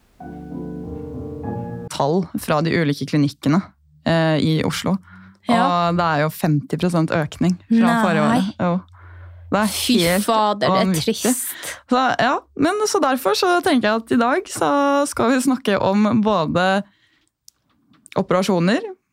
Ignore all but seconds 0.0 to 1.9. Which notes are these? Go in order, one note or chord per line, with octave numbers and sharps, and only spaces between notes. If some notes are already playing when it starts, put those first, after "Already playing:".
D2 D3 F3 B3 F#5
D2 D3 F3 B3
F1 D#2 D3
F1 D#2 D3
B1 A#2 F3 G#5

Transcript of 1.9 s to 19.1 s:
tall fra de ulike klinikkene eh, i Oslo. Ja. Og det er jo 50 økning fra Nei. forrige året. Jo. Det er Fy helt fader, det er trist. Så, ja, men så derfor så tenker jeg at i dag så skal vi snakke om både operasjoner,